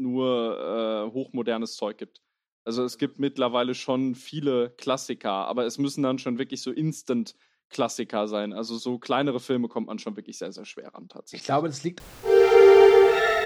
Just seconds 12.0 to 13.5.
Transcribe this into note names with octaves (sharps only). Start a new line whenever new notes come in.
G4 A4 A#4 F5 G5
A4 E5 F5 A5 A#6